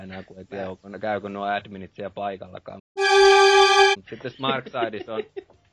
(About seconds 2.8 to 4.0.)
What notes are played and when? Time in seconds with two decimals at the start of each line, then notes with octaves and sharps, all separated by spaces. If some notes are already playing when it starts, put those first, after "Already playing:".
2.96 G4 G#5 D6 G6